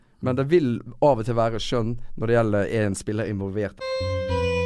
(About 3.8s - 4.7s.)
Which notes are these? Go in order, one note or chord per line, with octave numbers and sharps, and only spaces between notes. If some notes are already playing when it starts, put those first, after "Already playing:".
Already playing: C5
F#2
F2 B4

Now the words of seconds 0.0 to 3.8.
Men det vil av og til være skjønn når det gjelder er en spiller involvert